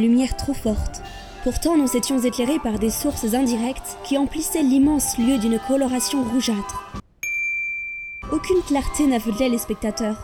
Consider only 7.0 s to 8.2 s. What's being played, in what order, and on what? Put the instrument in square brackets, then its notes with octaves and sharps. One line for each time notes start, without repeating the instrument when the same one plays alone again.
[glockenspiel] D7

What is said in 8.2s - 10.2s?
Aucune clarté n'aveuglait les spectateurs.